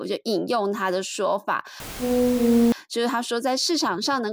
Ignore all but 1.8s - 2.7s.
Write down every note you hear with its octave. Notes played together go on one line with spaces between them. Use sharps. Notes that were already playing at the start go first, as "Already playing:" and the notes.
B3
A#3